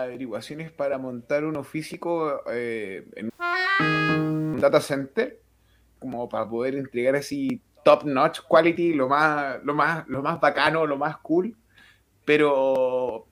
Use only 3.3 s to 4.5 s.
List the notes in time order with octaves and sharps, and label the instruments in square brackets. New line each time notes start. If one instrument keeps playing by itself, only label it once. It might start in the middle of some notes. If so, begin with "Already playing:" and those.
[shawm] F4
F#4
G4
[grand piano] D#3 [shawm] G#4
[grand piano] D#3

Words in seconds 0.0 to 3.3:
averiguaciones para montar uno físico eh, en